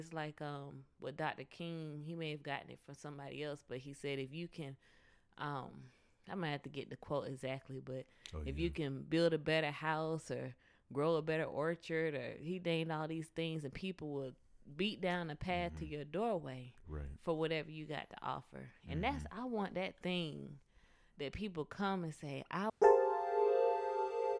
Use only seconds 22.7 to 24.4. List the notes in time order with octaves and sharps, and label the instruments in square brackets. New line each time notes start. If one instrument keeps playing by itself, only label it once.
[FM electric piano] G4 G#4 A#4 C5 F5 A5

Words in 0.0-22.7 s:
It's like um with Dr. King, he may have gotten it from somebody else, but he said if you can um I might have to get the quote exactly, but oh, if yeah. you can build a better house or grow a better orchard or he named all these things and people will beat down the path mm-hmm. to your doorway right. for whatever you got to offer. And mm-hmm. that's I want that thing that people come and say, I